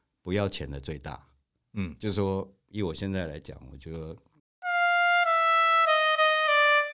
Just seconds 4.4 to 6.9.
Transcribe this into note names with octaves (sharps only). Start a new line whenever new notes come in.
F5
E5
D#5
D#5
D5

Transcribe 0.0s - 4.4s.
不要钱的最大。嗯，就是说以我现在来讲，我觉得